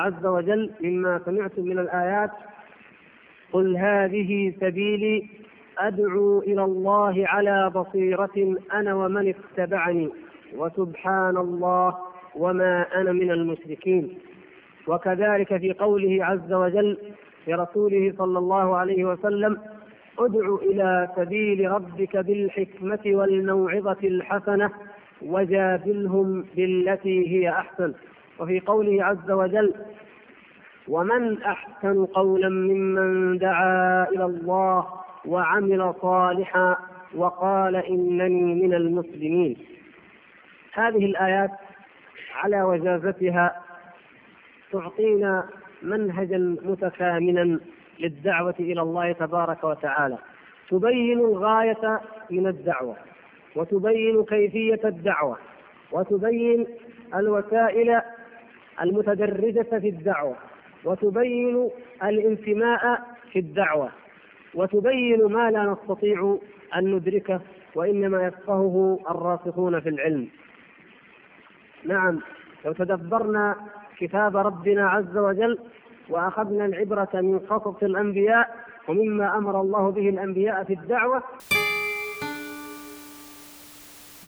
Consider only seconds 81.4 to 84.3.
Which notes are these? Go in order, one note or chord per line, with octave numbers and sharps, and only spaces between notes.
G#4 D5 D6
D4